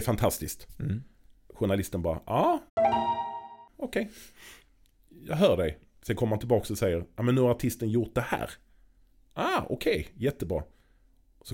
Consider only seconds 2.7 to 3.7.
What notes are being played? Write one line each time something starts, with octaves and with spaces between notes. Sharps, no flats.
E5
G5
A#5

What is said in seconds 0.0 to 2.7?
är fantastiskt. Mm. Journalisten bara Ja,